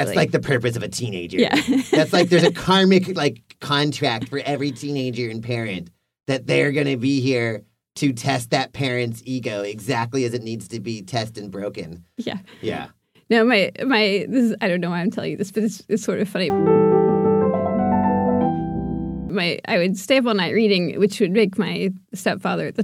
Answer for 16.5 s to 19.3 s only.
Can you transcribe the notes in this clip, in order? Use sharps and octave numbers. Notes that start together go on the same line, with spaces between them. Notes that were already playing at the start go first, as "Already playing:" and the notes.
Already playing: G2 G4
E3
A4
G2
G3 G4
G2 G4
G2 A4
F#2 C5
E5
F#2
E5
G1 F#5
G1 A5
B3 A5
G5
B3 E5
E3 G5
C2
C2
C2